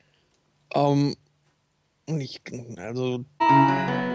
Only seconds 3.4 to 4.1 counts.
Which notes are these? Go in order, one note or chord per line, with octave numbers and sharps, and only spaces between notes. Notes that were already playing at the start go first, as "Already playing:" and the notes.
Already playing: E4 A#5
C#3
F#3
B3